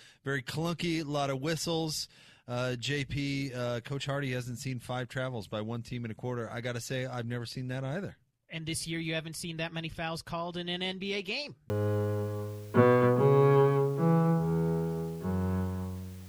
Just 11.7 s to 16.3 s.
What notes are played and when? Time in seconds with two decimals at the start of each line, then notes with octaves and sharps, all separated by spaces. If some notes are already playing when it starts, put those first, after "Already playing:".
Already playing: G#2
12.74 B2
13.16 C#3
13.98 E3
14.39 E2
15.22 F#2